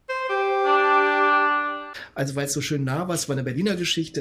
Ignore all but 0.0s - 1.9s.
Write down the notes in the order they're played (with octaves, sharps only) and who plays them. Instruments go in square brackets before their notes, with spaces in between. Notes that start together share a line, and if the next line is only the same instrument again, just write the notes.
[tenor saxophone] C5
G4
[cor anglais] D4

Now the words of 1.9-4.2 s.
Also weil es so schön nah war, es war eine Berliner Geschichte.